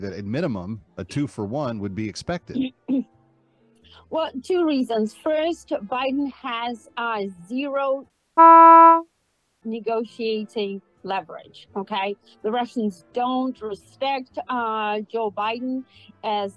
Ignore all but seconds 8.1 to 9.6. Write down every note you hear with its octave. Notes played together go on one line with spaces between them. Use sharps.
E4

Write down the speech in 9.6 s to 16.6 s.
negotiating leverage. Okay, the Russians don't respect uh, Joe Biden as